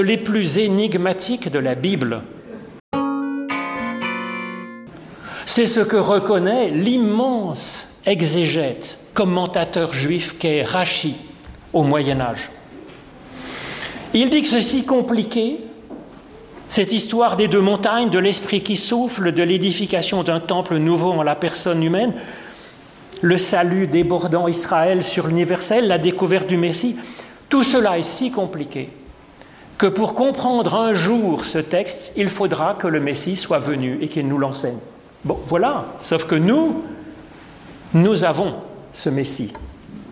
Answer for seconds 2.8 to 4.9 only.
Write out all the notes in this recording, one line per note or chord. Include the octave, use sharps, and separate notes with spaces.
C#4 A#4 D#6
B4
F3 G#3 B3 D#6
A#3 F4 C5
F#3 B4 D5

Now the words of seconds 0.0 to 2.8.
les plus énigmatiques de la Bible.